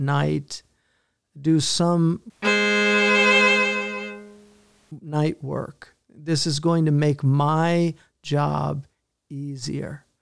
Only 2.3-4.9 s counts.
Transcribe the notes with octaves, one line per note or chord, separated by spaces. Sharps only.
G#3 C5